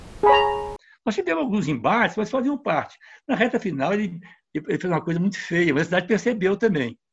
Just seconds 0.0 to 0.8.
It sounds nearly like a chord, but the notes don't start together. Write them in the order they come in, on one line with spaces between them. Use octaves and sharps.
G#4 B5 C#5 A#5